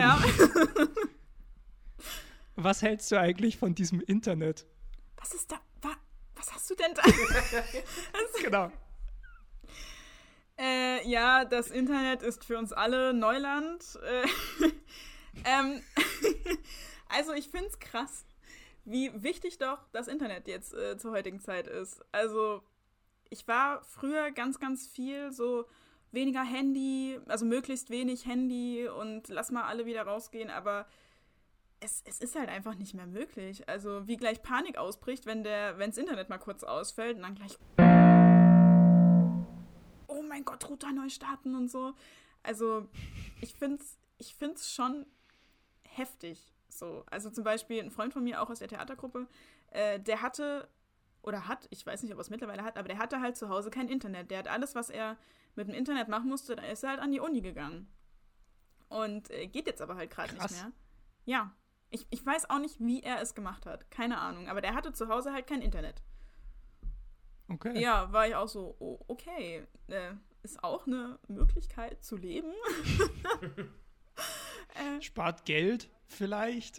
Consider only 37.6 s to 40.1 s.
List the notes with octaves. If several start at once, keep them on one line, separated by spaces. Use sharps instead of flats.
F3 A#3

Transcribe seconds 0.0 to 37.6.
Ja. was hältst du eigentlich von diesem Internet? Was ist da? Wa, was hast du denn da? genau. Äh, ja, das Internet ist für uns alle Neuland. Äh, ähm, also ich finde es krass, wie wichtig doch das Internet jetzt äh, zur heutigen Zeit ist. Also ich war früher ganz, ganz viel so weniger Handy, also möglichst wenig Handy und lass mal alle wieder rausgehen, aber es, es ist halt einfach nicht mehr möglich. Also wie gleich Panik ausbricht, wenn der, wenns Internet mal kurz ausfällt und dann gleich,